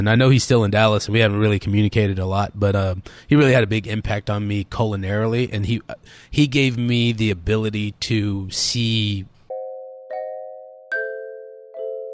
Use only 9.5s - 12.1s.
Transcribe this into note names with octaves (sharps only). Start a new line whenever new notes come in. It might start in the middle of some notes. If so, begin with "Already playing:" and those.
Already playing: C5 D#5 F#5
C5 D#5 F#5
A4 C5 E5 G6
A4 C5 E5